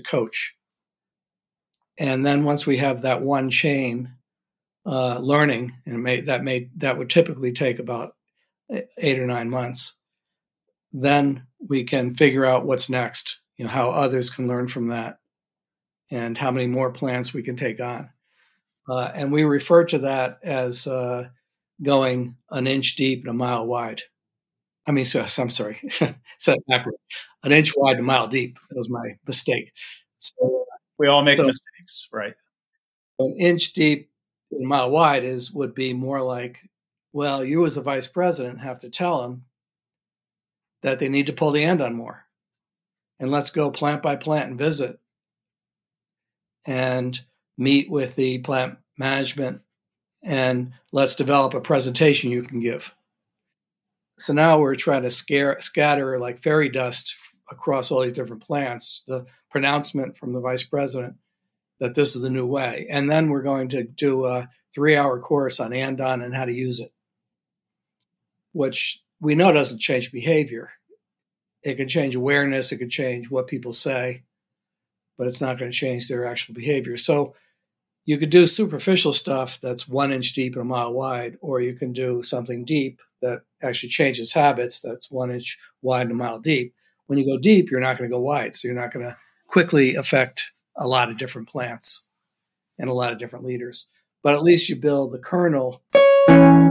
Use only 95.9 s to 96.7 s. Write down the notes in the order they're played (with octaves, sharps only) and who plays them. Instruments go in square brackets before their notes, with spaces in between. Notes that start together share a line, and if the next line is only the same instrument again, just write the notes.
[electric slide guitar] C#5
[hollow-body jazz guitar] E3 C#4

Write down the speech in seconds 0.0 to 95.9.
coach. And then once we have that one chain uh, learning, and may, that may that would typically take about eight or nine months, then we can figure out what's next. You know how others can learn from that and how many more plants we can take on. Uh, and we refer to that as uh, going an inch deep and a mile wide. I mean, so, I'm sorry, said backward. An inch wide and a mile deep. That was my mistake. So, we all make so, mistakes, right? An inch deep and a mile wide is would be more like, well, you as a vice president have to tell them that they need to pull the andon more, and let's go plant by plant and visit and meet with the plant management and let's develop a presentation you can give. So now we're trying to scare, scatter like fairy dust across all these different plants, the pronouncement from the vice president that this is the new way. And then we're going to do a three hour course on Andon and how to use it, which we know doesn't change behavior. It can change awareness, it can change what people say, but it's not going to change their actual behavior. So you could do superficial stuff that's one inch deep and a mile wide, or you can do something deep that actually changes habits that's one inch wide and a mile deep. When you go deep, you're not going to go wide. So you're not going to quickly affect a lot of different plants and a lot of different leaders. But at least you build the kernel